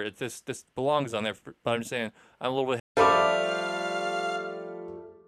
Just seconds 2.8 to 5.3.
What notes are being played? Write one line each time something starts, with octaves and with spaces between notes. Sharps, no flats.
F3 G3 A3 A4 F5 B5 D6 F6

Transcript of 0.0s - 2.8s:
It this this belongs on there, for, but I'm just saying I'm a little bit